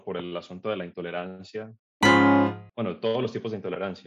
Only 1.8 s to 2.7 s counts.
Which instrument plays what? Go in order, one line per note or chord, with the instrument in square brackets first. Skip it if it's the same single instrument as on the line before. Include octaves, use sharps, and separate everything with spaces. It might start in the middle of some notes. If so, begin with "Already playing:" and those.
[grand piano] G#2 F3 [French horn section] C#4 [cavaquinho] F4 B5